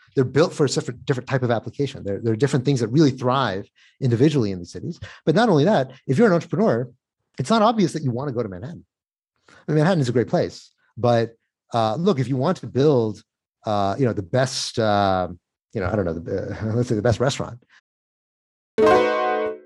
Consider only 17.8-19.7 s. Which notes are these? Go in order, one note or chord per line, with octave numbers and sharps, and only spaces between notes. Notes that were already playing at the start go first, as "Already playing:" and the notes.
A3 D#4 F#4 B4 C5